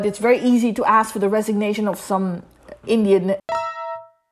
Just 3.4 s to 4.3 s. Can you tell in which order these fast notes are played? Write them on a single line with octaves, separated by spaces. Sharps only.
E5 A#5 E6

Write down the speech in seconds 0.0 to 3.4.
it's very easy to ask for the resignation of some Indian